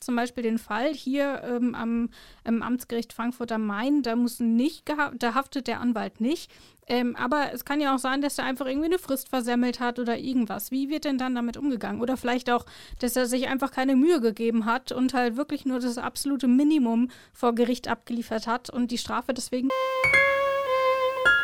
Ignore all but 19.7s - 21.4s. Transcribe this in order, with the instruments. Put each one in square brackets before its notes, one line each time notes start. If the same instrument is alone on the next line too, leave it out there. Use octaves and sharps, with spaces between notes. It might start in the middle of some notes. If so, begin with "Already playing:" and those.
Already playing: [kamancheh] C5
[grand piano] C#7
[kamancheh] C#5 [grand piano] G#6 C7
[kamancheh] C5
[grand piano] F6 G#6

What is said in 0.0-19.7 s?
zum Beispiel den Fall hier ähm, am, am, Amtsgericht Frankfurt am Main, da muss nicht da haftet der Anwalt nicht. Ähm, aber es kann ja auch sein, dass er einfach irgendwie eine Frist versemmelt hat oder irgendwas. Wie wird denn dann damit umgegangen? Oder vielleicht auch, dass er sich einfach keine Mühe gegeben hat und halt wirklich nur das absolute Minimum vor Gericht abgeliefert hat und die Strafe deswegen